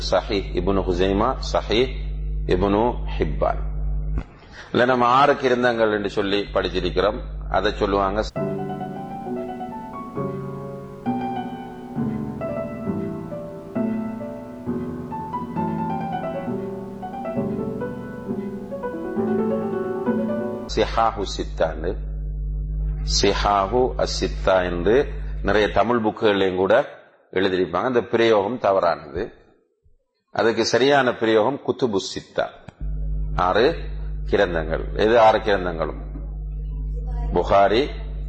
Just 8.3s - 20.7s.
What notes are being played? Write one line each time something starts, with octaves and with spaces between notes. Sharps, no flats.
F#2 D3 G3 E5
E5
F#5
F#5
F#5
G5
G5
B1 B2 F#3 F#5
E5
F#5
F#5
A5
C#6
F#2 C#3 G3 C#6
B1 B2 F#3 G5
G5
F#5
E1 D2 D3
E5
D5
E5
A1 G2 E3
D5
B1 A2 F#3 A3 E5
D5
F#1 E2 B2
A5
B5
F#2 E3 A3 A5
A5
A5
G5
G5
F#5
E5
C#5
B1 B2 G3
F#5
G5
E5
E1 D2 D3 G3 C#5
A4
B4
C#2 B2 G3
C#5
B4
E4
F#4
A1 A2 F#3 A3 G4
F#4
A4
C#5
G4
F#4
F#4
G4
B1 A2 F#3 B4
C#5
D5
F#4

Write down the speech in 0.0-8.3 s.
சஹி இபுனு ஹுசைமா சஹி இபுனு ஹிப்பான். இல்லை நம்ம ஆறு கிருந்தங்கள் என்று சொல்லி படிச்சிருக்கிறோம். அதை சொல்லுவாங்க